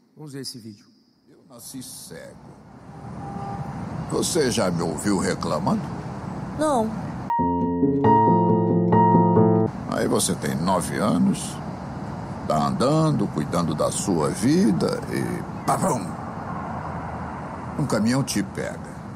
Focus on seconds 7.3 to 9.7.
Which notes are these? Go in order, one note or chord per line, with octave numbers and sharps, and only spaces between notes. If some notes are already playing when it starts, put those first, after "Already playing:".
Already playing: A#5
F2
F2
C#3
A2 A#5
F3
A2
F3
A2 A#5
F3
A2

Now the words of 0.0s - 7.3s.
Vamos ver esse vídeo. Eu nasci cego. Você já me ouviu reclamando? Não.